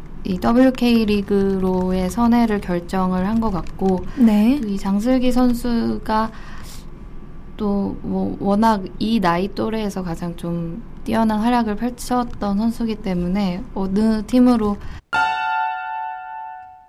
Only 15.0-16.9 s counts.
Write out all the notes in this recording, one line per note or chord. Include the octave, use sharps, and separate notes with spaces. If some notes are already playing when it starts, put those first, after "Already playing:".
F#5 A5 F6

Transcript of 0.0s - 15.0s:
이 WK 리그로의 선회를 결정을 한 것 같고 네. 이 장슬기 선수가 또 뭐 워낙 이 나이 또래에서 가장 좀 뛰어난 활약을 펼쳤던 선수기 때문에 어느 팀으로